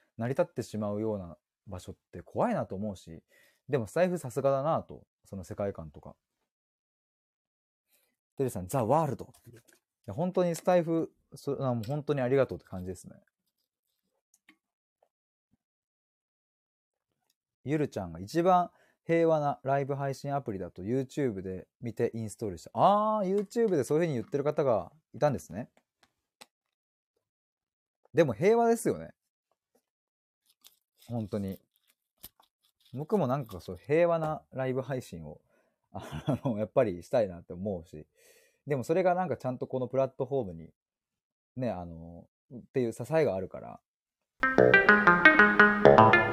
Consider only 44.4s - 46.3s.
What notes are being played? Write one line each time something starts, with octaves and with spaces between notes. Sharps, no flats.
C4
B1
G4
G#3
F3
D#4
G#3
G#3
C#2
A2
F4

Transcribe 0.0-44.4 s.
成り立ってしまうような場所って怖いなと思うし、でもスタイフさすがだなと、その世界観とか。テレさん、ザ・ワールドや本当にスタイフ、そもう本当にありがとうって感じですね。ゆるちゃんが一番 平和なライブ配信アプリだと YouTube で見てインストールした。あー、YouTube でそういう風に言ってる方がいたんですね。でも平和ですよね。本当に。僕もなんかそう平和なライブ配信を、あの、やっぱりしたいなって思うし。でもそれがなんかちゃんとこのプラットフォームに、ね、あの、っていう支えがあるから、